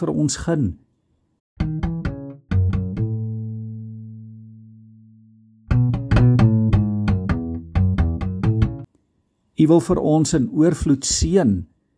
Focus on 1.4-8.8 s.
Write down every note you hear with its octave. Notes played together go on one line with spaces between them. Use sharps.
D#3
E3
C#3
F#2
F#2
A2
B2
C#3
A2
B2
A2
G#2
F#2
E2
F#2
E2
F#2
A2
C#3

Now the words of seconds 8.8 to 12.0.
U wil vir ons in oorvloed seën